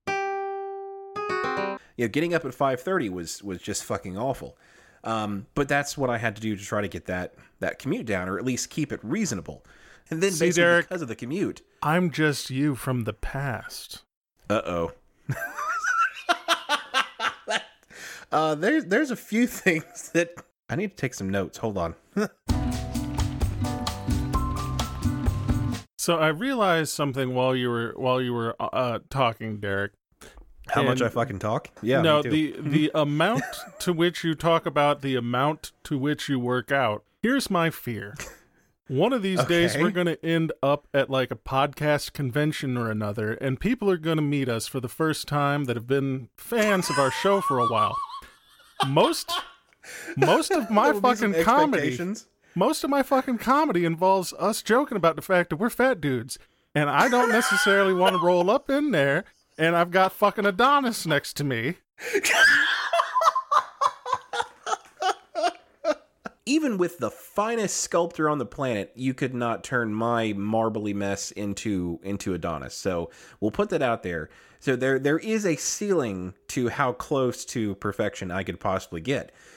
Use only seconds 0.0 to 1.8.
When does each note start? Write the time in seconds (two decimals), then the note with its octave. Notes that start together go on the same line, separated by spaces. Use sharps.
0.07 G4
1.16 G#4
1.29 F#4
1.44 C4
1.57 G3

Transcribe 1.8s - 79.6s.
you know, getting up at five thirty was was just fucking awful. Um, but that's what I had to do to try to get that that commute down, or at least keep it reasonable. And then See, basically Derek- because of the commute, I'm just you from the past. uh oh. uh, there's there's a few things that I need to take some notes. Hold on. So I realized something while you were while you were uh, talking, Derek. How much I fucking talk? Yeah. no, the the amount to which you talk about the amount to which you work out. Here's my fear. One of these days we're going to end up at like a podcast convention or another and people are going to meet us for the first time that have been fans of our show for a while. Most most of my There'll be some fucking comedy most of my fucking comedy involves us joking about the fact that we're fat dudes. And I don't necessarily want to roll up in there and I've got fucking Adonis next to me. even with the finest sculptor on the planet, you could not turn my marbly mess into into Adonis. So we'll put that out there. So there there is a ceiling to how close to perfection I could possibly get.